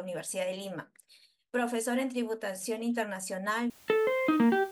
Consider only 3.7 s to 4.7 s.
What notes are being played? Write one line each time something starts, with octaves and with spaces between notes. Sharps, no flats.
A4
C5
D#4
A#3
G4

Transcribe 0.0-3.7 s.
Universidad de Lima. Profesor en Tributación Internacional,